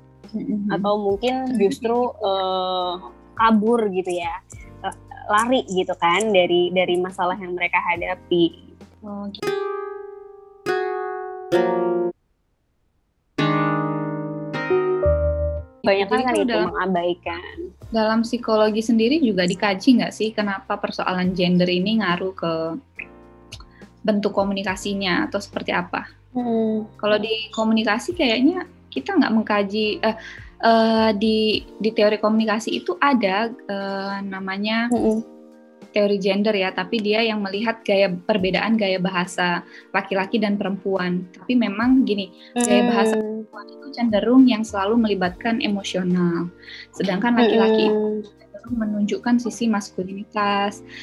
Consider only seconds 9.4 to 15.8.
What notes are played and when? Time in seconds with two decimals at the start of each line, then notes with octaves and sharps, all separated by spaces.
9.42 G4 G#4
10.66 F#4 G#4
11.52 F3 F#3 A#3
13.38 D#3 G#3 D4
14.54 C4 A#4 D#5
14.70 F#4
15.03 D#2 D5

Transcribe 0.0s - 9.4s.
Atau mungkin justru uh, kabur gitu ya lari gitu kan dari dari masalah yang mereka hadapi. Oh, gitu.